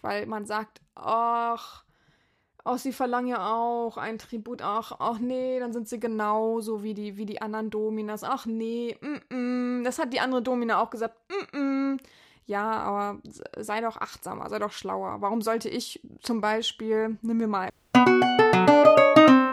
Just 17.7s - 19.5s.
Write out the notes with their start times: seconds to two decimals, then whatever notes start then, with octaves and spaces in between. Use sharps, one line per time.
17.95 B3
18.06 F#4
18.22 F#5
18.39 A4
18.53 F#3
18.67 D4
18.85 D#5
18.97 C#5
19.16 D#4
19.28 C4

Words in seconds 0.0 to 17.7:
Weil man sagt, ach, oh, sie verlangen ja auch ein Tribut, ach, ach nee, dann sind sie genauso wie die, wie die anderen Dominas. Ach nee, mm, mm, das hat die andere Domina auch gesagt, mm, mm. Ja, aber sei doch achtsamer, sei doch schlauer. Warum sollte ich zum Beispiel, nimm mir mal